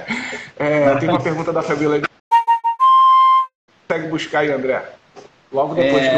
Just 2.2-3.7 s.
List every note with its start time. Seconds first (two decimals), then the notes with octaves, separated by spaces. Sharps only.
2.32 A#5
2.48 A#5
2.64 A#5
2.80 C6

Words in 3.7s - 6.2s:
Consegue buscar aí, André? Logo depois é...